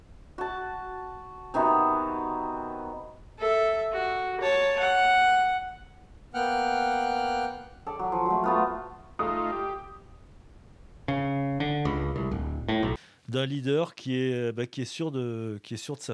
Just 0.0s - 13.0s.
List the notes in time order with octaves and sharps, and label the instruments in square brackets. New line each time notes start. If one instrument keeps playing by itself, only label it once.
[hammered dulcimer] F#4 A5
C3 D#3 B3 F#4
[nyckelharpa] A4 E5
F#4
C#5 A5
F#5
[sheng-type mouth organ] A#3 B3 F#5 G5 F6 F#6
[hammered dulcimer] A4 D5
F#3
F3
F#3 A3
A3 B3 F4
[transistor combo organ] A3 D#4 F4 [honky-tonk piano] D#6
[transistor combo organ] G4
[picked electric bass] C#3
D3
C#2
C2
D1
A2
B1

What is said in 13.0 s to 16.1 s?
d'un leader qui est, bah, qui, est sûr de, qui est sûr de sa